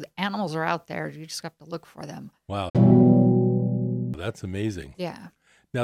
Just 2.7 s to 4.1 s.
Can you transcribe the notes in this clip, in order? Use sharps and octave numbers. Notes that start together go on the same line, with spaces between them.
B2 E3 F#3 G3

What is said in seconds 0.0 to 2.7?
the animals are out there. You just have to look for them. Wow,